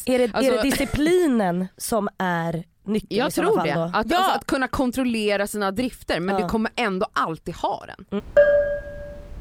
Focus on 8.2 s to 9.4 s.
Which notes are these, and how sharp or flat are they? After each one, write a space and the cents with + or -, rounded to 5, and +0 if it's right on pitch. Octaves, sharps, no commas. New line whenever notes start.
D5 -20